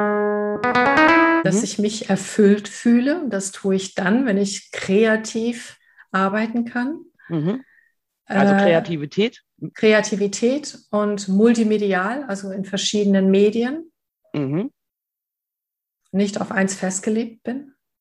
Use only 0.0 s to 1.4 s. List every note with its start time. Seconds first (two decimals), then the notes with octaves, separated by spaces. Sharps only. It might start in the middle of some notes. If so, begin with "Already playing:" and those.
Already playing: G#3
0.64 B3
0.75 B3
0.86 C#4
0.97 D#4
1.08 E4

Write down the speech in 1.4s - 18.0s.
dass ich mich erfüllt fühle. Das tue ich dann, wenn ich kreativ arbeiten kann. Mhm. Also äh, Kreativität? Äh, Kreativität und multimedial, also in verschiedenen Medien mhm. nicht auf eins festgelegt bin.